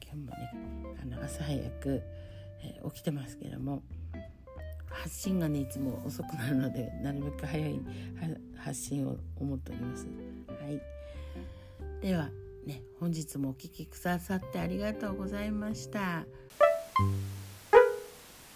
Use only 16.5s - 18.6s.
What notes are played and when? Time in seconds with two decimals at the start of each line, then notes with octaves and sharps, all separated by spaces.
16.61 D5 E5
16.96 G2 C6
17.73 G#4 A#4 B4